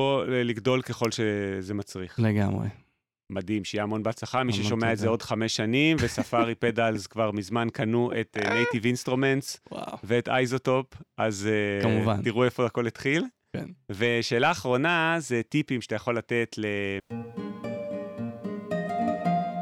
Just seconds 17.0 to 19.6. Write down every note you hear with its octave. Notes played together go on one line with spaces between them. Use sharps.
A#2
G#3 D4
A#2 D5
G#3 D4
A#2
G#3 D4
F3 D#5
F5
A#3 D4
D#5
F3 F5